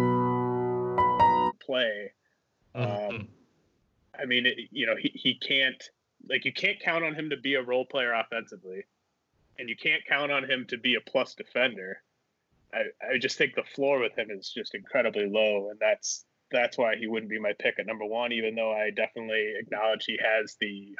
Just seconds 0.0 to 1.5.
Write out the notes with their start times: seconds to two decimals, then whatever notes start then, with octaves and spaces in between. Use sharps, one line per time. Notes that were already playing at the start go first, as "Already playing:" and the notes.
Already playing: B2 F#3 B5
0.98 B5
1.20 A#5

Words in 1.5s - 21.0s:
play. Um i mean it, you know he, he can't like you can't count on him to be a role player offensively and you can't count on him to be a plus defender i i just think the floor with him is just incredibly low and that's that's why he wouldn't be my pick at number one even though i definitely acknowledge he has the